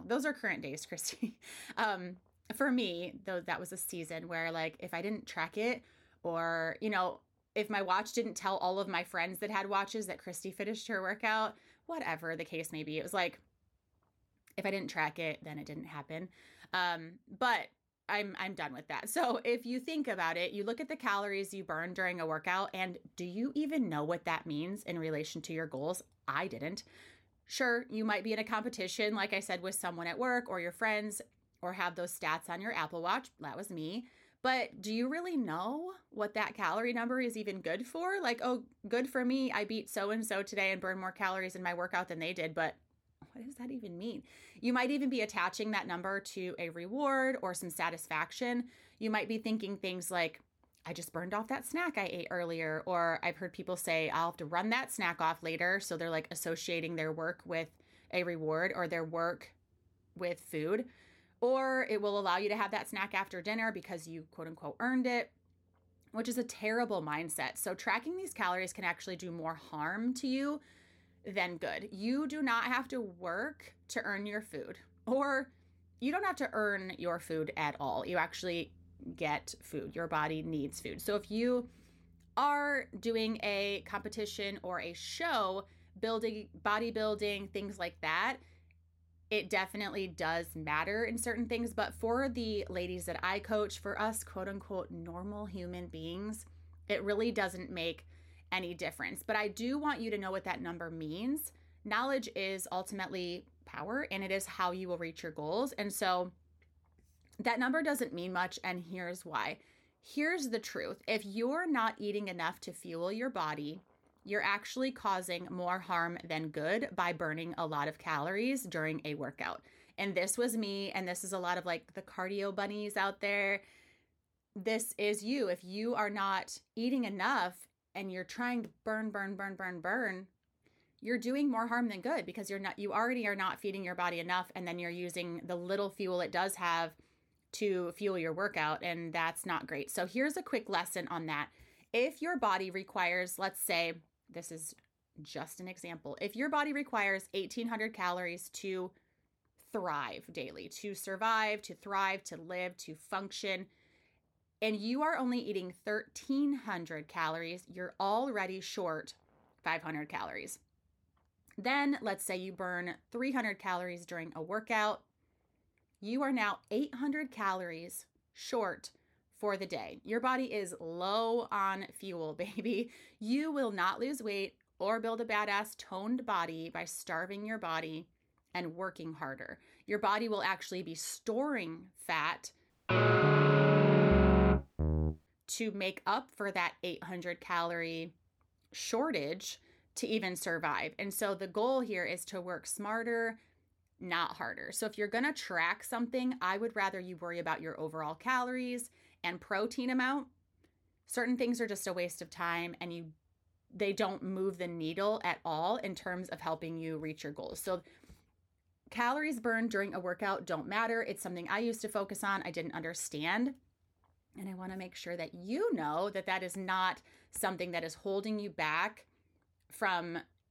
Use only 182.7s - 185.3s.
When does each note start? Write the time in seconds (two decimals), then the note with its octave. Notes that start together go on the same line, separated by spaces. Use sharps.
182.90 A#2 F#3 G#3
183.22 D3
184.11 C#2
184.79 D#2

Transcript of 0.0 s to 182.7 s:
Those are current days, Kristy. um, for me, though, that was a season where, like, if I didn't track it or, you know, if my watch didn't tell all of my friends that had watches that Kristy finished her workout, whatever the case may be, it was like, if I didn't track it, then it didn't happen. Um, but I'm I'm done with that. So if you think about it, you look at the calories you burn during a workout and do you even know what that means in relation to your goals? I didn't. Sure, you might be in a competition like I said with someone at work or your friends or have those stats on your Apple Watch. That was me. But do you really know what that calorie number is even good for? Like, oh, good for me. I beat so and so today and burned more calories in my workout than they did. But what does that even mean? You might even be attaching that number to a reward or some satisfaction. You might be thinking things like, I just burned off that snack I ate earlier. Or I've heard people say, I'll have to run that snack off later. So they're like associating their work with a reward or their work with food or it will allow you to have that snack after dinner because you quote unquote earned it, which is a terrible mindset. So, tracking these calories can actually do more harm to you than good. You do not have to work to earn your food, or you don't have to earn your food at all. You actually get food. Your body needs food. So, if you are doing a competition or a show building, bodybuilding, things like that, it definitely does matter in certain things. But for the ladies that I coach, for us quote unquote normal human beings, it really doesn't make any difference. But I do want you to know what that number means. Knowledge is ultimately power and it is how you will reach your goals. And so that number doesn't mean much. And here's why. Here's the truth if you're not eating enough to fuel your body, you're actually causing more harm than good by burning a lot of calories during a workout. And this was me, and this is a lot of like the cardio bunnies out there. This is you. If you are not eating enough and you're trying to burn, burn, burn, burn, burn, you're doing more harm than good because you're not, you already are not feeding your body enough. And then you're using the little fuel it does have to fuel your workout. And that's not great. So here's a quick lesson on that. If your body requires, let's say, this is just an example. If your body requires 1800 calories to thrive daily, to survive, to thrive, to live, to function, and you are only eating 1300 calories, you're already short 500 calories. Then let's say you burn 300 calories during a workout. You are now 800 calories short for the day. Your body is low on fuel, baby. You will not lose weight or build a badass toned body by starving your body and working harder. Your body will actually be storing fat